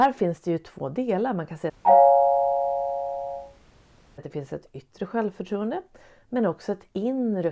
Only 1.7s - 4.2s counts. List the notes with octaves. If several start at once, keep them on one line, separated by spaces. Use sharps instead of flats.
C#5 F5 F#5 G#5 A#5